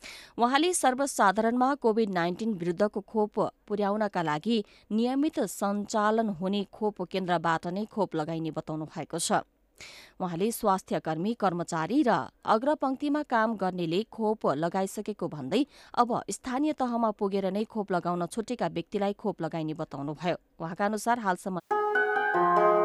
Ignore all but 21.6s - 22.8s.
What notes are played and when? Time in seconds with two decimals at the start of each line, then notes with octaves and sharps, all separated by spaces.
21.71 G#4
21.95 F#5
22.16 G5
22.34 F3
22.56 G#3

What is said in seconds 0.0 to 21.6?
वहाँले सर्वसाधारणमा कोविड नाइन्टिन विरूद्धको खोप पुर्याउनका लागि नियमित सञ्चालन हुने खोप केन्द्रबाट नै खोप लगाइने बताउनु भएको छ। उहाँले स्वास्थ्यकर्मी कर्मचारी र अग्रपंक्तिमा काम गर्नेले खोप लगाइसकेको भन्दै अब स्थानीय तहमा पुगेर नै खोप लगाउन छुटेका व्यक्तिलाई खोप लगाइने बताउनुभयो। उहाँका अनुसार हालसम्म